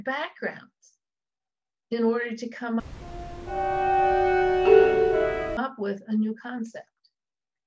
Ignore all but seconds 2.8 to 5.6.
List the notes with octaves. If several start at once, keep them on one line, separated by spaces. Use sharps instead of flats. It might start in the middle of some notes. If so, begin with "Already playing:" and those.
F4
D#4 F#4 D5 G5
F2 G#2 C#3 G4 A4
E4 D#5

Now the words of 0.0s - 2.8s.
backgrounds in order to come